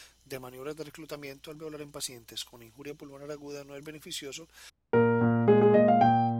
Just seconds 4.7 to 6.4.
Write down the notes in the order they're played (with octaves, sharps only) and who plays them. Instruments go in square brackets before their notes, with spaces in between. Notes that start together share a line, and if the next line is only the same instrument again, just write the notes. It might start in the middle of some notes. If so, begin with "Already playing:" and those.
[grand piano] A#2 A#4
A#2
G#3 G#4
G#4
A#2 D#5
F5
A#2 G5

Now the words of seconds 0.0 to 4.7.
de maniobras de reclutamiento alveolar en pacientes con injuria pulmonar aguda no es beneficioso